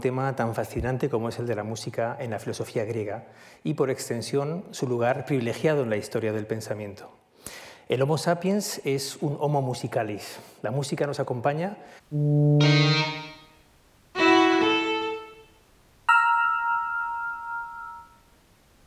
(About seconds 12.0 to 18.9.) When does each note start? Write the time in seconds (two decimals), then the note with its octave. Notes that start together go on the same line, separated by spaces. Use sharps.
12.12 D3
12.61 D#4 A#4
14.15 E4 F#4
14.61 A4
16.09 A#5 E6 F6